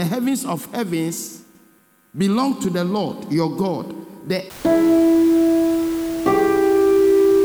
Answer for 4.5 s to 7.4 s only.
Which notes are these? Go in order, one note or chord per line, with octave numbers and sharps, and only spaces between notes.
E4
G4 G5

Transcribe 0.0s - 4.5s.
heavens of heavens belong to the Lord your God, the